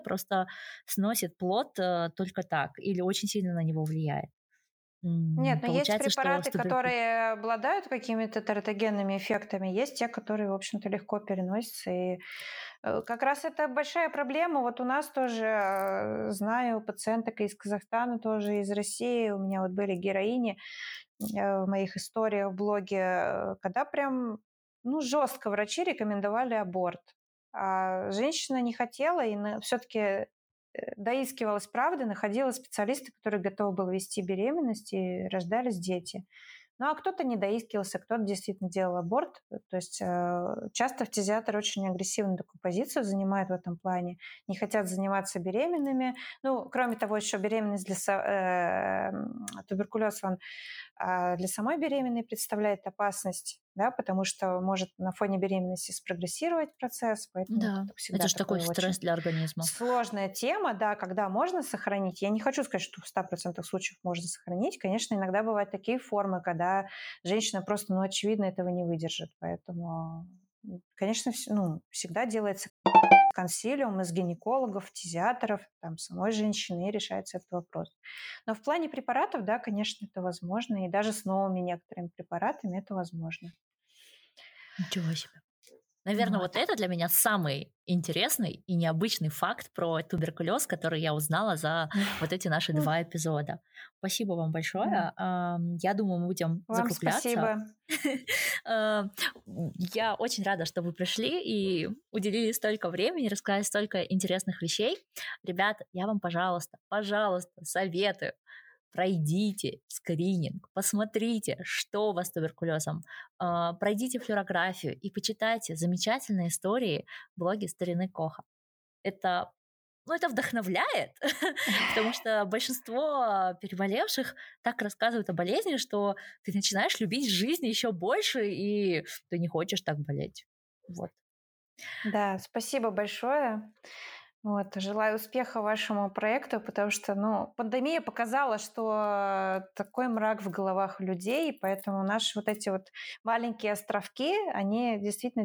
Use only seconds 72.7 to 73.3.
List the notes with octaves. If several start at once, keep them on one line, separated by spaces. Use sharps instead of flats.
A#5
A5
G#5
G5